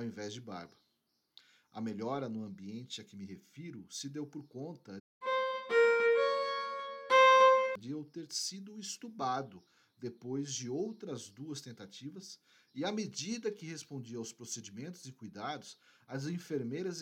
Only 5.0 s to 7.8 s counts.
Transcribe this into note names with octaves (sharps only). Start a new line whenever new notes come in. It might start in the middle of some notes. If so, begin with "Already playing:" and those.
C5
A#4
C#5
C5